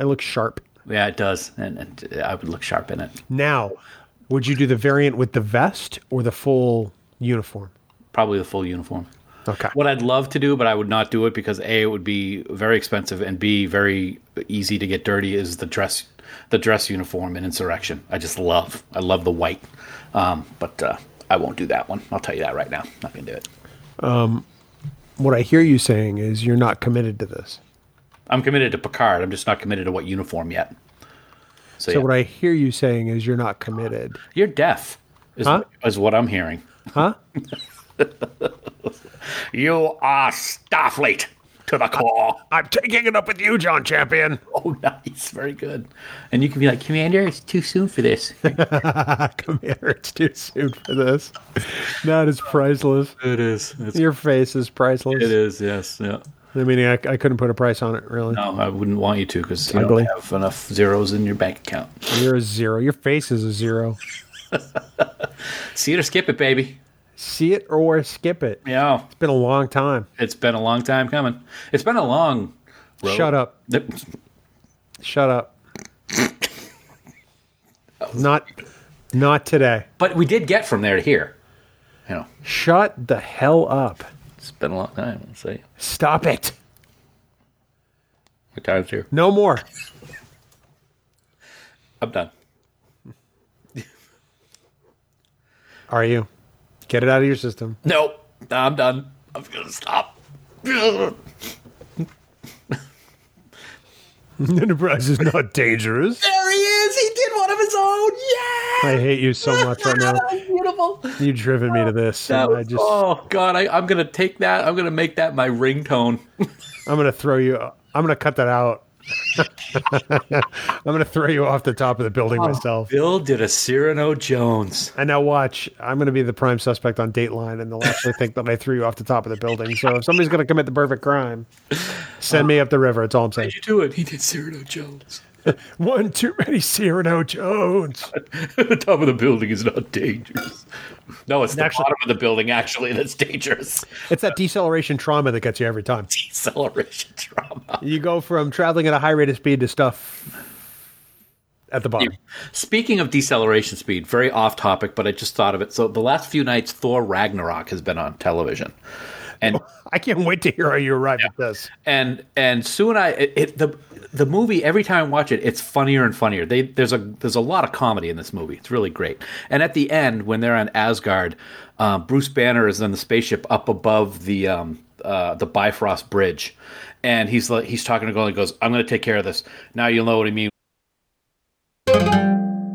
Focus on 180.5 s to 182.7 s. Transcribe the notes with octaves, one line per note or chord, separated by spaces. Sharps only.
C4
G#3
F3
G#4
G3